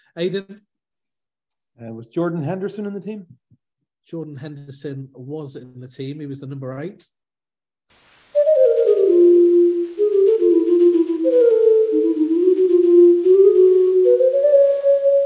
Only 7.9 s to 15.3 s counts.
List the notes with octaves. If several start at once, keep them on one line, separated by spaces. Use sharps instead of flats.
D5
D#5
C5
A#4
A#4
G#4
G4
F4
G#4
G4
A4
F4
E4
F4
F4
E4
E4
C5
B4
A#4
A4
D#4
E4
D#4
E4
F4
F#4
F#4
F4
F4
F#4
G4
G#4
F#4
B4
C5
C#5
D5
C#5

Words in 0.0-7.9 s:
Aiden, Uh, was Jordan Henderson in the team? Jordan Henderson was in the team. He was the number eight.